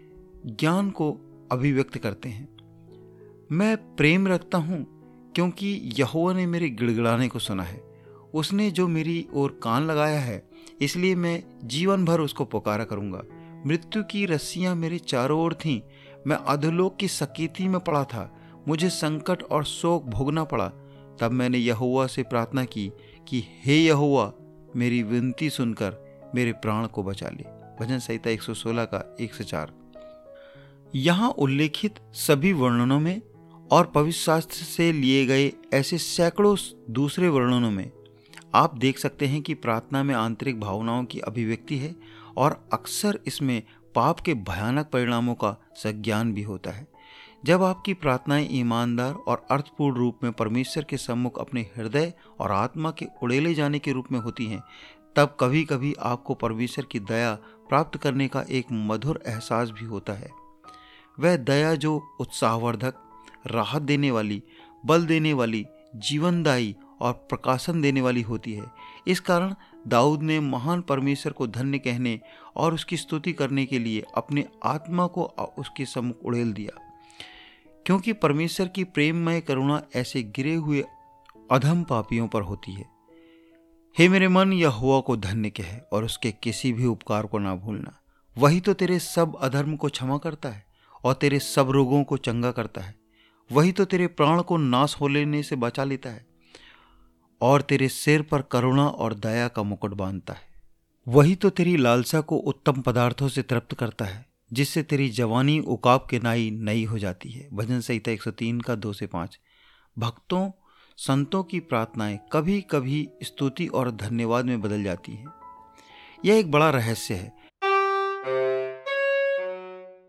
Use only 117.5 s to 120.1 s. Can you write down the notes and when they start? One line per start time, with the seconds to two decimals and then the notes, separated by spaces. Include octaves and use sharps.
117.62 G4
118.24 C3
118.86 C#5
119.38 F#3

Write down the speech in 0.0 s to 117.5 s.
ज्ञान को अभिव्यक्त करते हैं। मैं प्रेम रखता हूँ क्योंकि यहोवा ने मेरे गिड़गिड़ाने को सुना है। उसने जो मेरी ओर कान लगाया है, इसलिए मैं जीवन भर उसको पुकारा करूँगा। मृत्यु की रस्सियाँ मेरे चारों ओर थीं। मैं अधोलोक की सकीती में पड़ा था। मुझे संकट और शोक भोगना पड़ा। तब मैंने यहुआ से प्रार्थना की कि, हे यहुआ मेरी विनती सुनकर मेरे प्राण को बचा ले। भजन संहिता 116 का एक से चार। यहाँ उल्लेखित सभी वर्णनों में और पवित्र शास्त्र से लिए गए ऐसे सैकड़ों दूसरे वर्णनों में आप देख सकते हैं कि प्रार्थना में आंतरिक भावनाओं की अभिव्यक्ति है और अक्सर इसमें पाप के भयानक परिणामों का संज्ञान भी होता है। जब आपकी प्रार्थनाएँ ईमानदार और अर्थपूर्ण रूप में परमेश्वर के सम्मुख अपने हृदय और आत्मा के उड़ेले जाने के रूप में होती हैं, तब कभी कभी आपको परमेश्वर की दया प्राप्त करने का एक मधुर एहसास भी होता है। वह दया जो उत्साहवर्धक राहत देने वाली, बल देने वाली, जीवनदायी और प्रकाशन देने वाली होती है। इस कारण दाऊद ने महान परमेश्वर को धन्य कहने और उसकी स्तुति करने के लिए अपने आत्मा को उसके सम्मुख उड़ेल दिया। क्योंकि परमेश्वर की प्रेममय करुणा ऐसे गिरे हुए अधम पापियों पर होती है। हे मेरे मन यह हुआ को धन्य कह और उसके किसी भी उपकार को ना भूलना। वही तो तेरे सब अधर्म को क्षमा करता है और तेरे सब रोगों को चंगा करता है। वही तो तेरे प्राण को नाश हो लेने से बचा लेता है और तेरे सिर पर करुणा और दया का मुकुट बांधता है। वही तो तेरी लालसा को उत्तम पदार्थों से तृप्त करता है, जिससे तेरी जवानी उकाब के नाई नई हो जाती है। भजन संहिता 103 का दो से पाँच। भक्तों, संतों की प्रार्थनाएँ कभी कभी स्तुति और धन्यवाद में बदल जाती हैं। यह एक बड़ा रहस्य है।